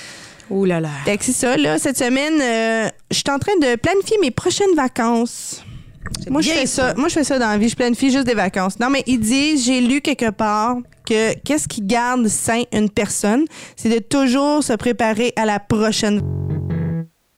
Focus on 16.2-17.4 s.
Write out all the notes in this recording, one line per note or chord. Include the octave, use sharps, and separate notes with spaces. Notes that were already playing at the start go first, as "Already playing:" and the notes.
Already playing: F#2 C#3
D#3
E3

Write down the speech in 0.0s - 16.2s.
Ouh là là. c'est ça, là, cette semaine, euh, je suis en train de planifier mes prochaines vacances. Moi, je fais ça. Moi, je fais ça dans la vie. Je planifie juste des vacances. Non, mais ils disent, j'ai lu quelque part que qu'est-ce qui garde sain une personne, c'est de toujours se préparer à la prochaine